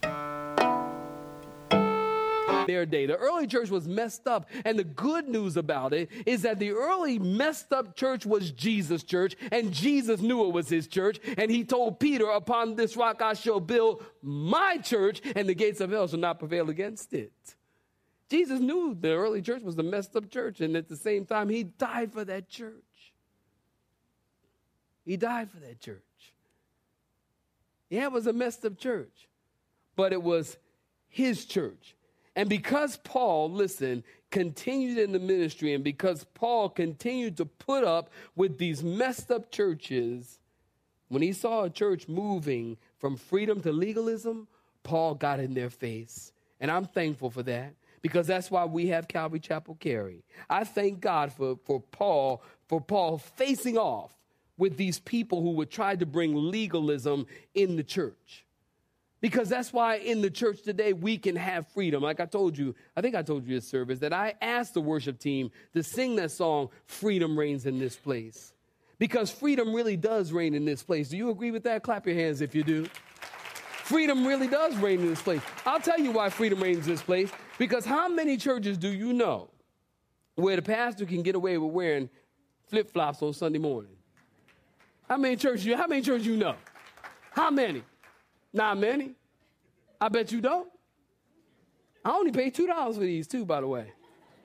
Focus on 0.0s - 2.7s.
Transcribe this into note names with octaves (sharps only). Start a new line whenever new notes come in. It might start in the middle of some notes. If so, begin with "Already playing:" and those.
D3 D#5
E3 B3
G2 E4 A4
F#3 G3 C#4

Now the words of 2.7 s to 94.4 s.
their day. The early church was messed up. And the good news about it is that the early messed up church was Jesus' church, and Jesus knew it was his church. And he told Peter, upon this rock I shall build my church, and the gates of hell shall not prevail against it. Jesus knew the early church was the messed up church, and at the same time, he died for that church. He died for that church. Yeah, it was a messed up church, but it was his church. And because Paul, listen, continued in the ministry, and because Paul continued to put up with these messed up churches, when he saw a church moving from freedom to legalism, Paul got in their face. And I'm thankful for that because that's why we have Calvary Chapel Cary. I thank God for, for Paul, for Paul facing off with these people who would try to bring legalism in the church. Because that's why in the church today we can have freedom. Like I told you, I think I told you this service that I asked the worship team to sing that song, Freedom Reigns in This Place. Because freedom really does reign in this place. Do you agree with that? Clap your hands if you do. Freedom really does reign in this place. I'll tell you why freedom reigns in this place. Because how many churches do you know where the pastor can get away with wearing flip flops on Sunday morning? How many churches you, how many churches you know? How many? Not many. I bet you don't. I only paid two dollars for these too, by the way.